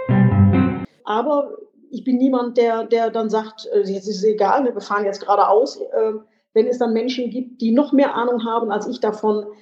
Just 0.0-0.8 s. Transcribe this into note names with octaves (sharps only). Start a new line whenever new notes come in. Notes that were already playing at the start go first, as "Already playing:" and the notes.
Already playing: C5
B2 G3
G2
F#3 C4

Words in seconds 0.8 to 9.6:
Aber ich bin niemand, der, der dann sagt, äh, jetzt ist es egal, wir fahren jetzt geradeaus. Wenn es dann Menschen gibt, die noch mehr Ahnung haben als ich davon,